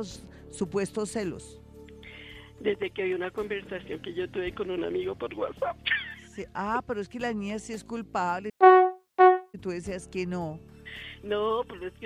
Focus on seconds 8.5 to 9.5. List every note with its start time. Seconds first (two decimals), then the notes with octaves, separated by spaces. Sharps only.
8.62 F#4
9.19 F#4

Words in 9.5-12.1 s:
y tú decías que no. No, pero es que